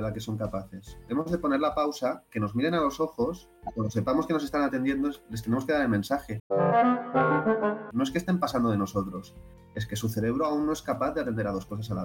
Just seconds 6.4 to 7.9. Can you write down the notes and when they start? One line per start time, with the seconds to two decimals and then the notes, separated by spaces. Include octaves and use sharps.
6.51 G2 D3 F3
6.72 A#3
6.83 B3
7.14 E2 C3 D#3 C4
7.30 D4
7.46 A3
7.62 G#3